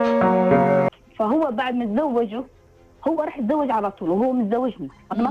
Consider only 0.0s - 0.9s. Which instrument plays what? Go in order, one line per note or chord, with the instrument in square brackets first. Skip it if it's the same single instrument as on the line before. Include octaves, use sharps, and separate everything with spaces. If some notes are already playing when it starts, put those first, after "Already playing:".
Already playing: [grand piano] A#3 [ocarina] C#5
[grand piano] F#3
C#3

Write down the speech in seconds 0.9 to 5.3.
فهو بعد ما تزوجوا هو راح يتزوج على طول وهو متزوجني أنا ما.